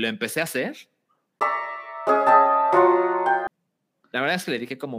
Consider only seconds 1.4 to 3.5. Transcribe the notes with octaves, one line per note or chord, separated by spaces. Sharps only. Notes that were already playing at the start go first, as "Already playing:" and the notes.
D5 E5 A#5 C#6
G#3 C#4 G#4
D#5 E5 G5 A5
F#3 F4 F#5 C6
G5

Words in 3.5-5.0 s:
La verdad es que le dije como